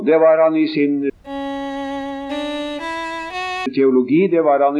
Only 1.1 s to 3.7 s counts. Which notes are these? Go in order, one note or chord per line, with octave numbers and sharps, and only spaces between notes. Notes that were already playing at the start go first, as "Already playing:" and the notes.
C#4
D4
E4
F#4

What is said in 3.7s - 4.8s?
teologi, det var han